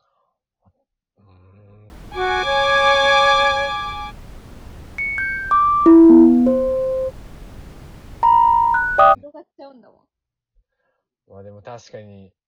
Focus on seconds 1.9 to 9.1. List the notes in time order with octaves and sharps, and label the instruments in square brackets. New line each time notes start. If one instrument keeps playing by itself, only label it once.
[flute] F#4 [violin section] G#5 D6
[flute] C#5
[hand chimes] C#7
G6
D6
E4
B3
C5
A#5 B5
F#6
D5 E5 G5 D6 D#6